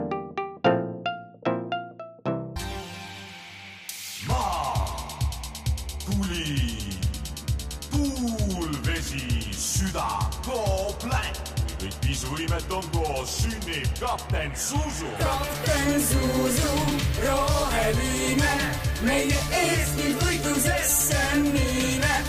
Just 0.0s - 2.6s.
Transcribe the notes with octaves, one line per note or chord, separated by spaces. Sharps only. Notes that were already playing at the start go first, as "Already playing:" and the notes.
Already playing: E2 D3 G3 A#3 D4
G4
G4
A#1 A2 F3 A3 C4 F5
F5
A#2 F3 C4 E4 E5
F5
E5
C2 C3 E3 E5